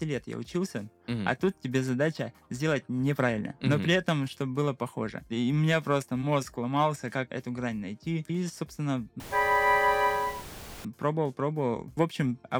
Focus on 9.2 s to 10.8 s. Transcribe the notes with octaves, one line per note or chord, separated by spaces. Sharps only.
G#4 C#5 D5 G5 B5